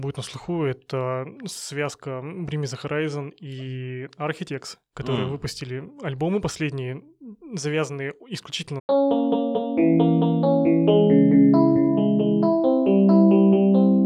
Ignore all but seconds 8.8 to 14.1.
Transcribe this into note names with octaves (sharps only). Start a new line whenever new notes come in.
C#4
A#3
A#3
A#3
E3
A#3
A#3
C#4
E3
G#3
C#3
C#3
E4
C#3
G#3
G#3
E4
C4
G3
E4
G3
G3
C4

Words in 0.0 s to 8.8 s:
будет на слуху, это связка Bring Me The Horizon и Architects, которые Мгм. выпустили альбомы последние, завязанные исключительно